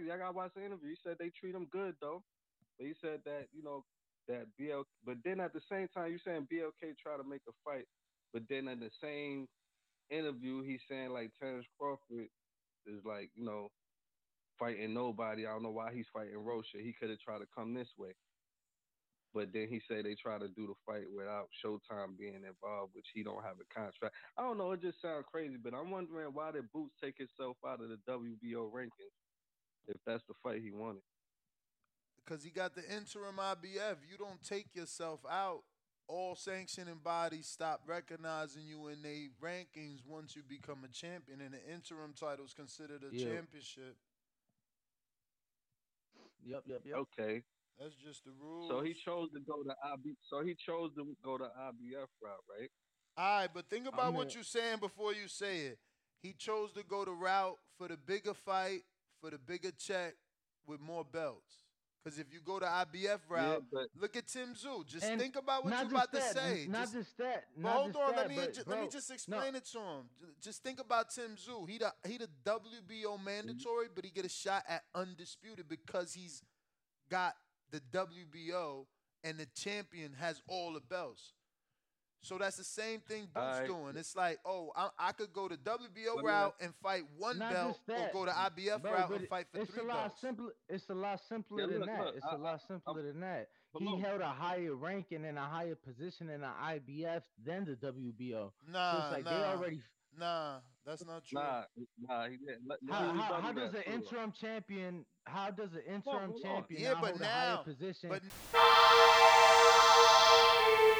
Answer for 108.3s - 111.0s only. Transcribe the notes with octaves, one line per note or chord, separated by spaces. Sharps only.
A#4 E5 G5 A5 C6 D6
A4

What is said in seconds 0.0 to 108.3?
I got to watch the interview. He said they treat him good though, but he said that you know that BL. But then at the same time, you saying BLK try to make a fight, but then in the same interview, he's saying like Terrence Crawford is like you know fighting nobody. I don't know why he's fighting Rocha. He could have tried to come this way. But then he said they try to do the fight without Showtime being involved, which he don't have a contract. I don't know. It just sounds crazy, but I'm wondering why did Boots take himself out of the WBO rankings if that's the fight he wanted. Because he got the interim IBF. You don't take yourself out. All sanctioning bodies stop recognizing you in their rankings once you become a champion, and the interim title is considered a Yeah. championship. Yep, yep, yep. Okay, That's just the rule. so he chose to go to IB. So he chose to go to IBF route, right? All right, but think about I'm what you're saying before you say it. He chose to go the route for the bigger fight, for the bigger check, with more belts. Because if you go to IBF route, but- look at Tim Tszyu. Just think about what you're about just to say. Not Just- just that. but Not hold just on, let me but, ju- bro, let me just no, explain it to him. Just think about Tim Tszyu. He the he the WBO mm-hmm. mandatory, but he get a shot at undisputed because he's got the WBO and the champion has all the belts. So that's the same thing Boots Alright. doing. It's like, oh, I, I could go the WBO But route and fight one belt, that, or go to IBF bro, route and fight for it's three a lot belts. simpler. It's a lot simpler Yeah, than look, that. look, it's I- a lot simpler than that. He look. held a higher ranking and a higher position in the IBF than the WBO. so Nah, it's like nah, they already. Nah, that's not true. Nah, nah, he didn't. Let, let How, me how, how does that an too. interim champion? How does an interim hold champion Yeah, but hold a now- higher position but than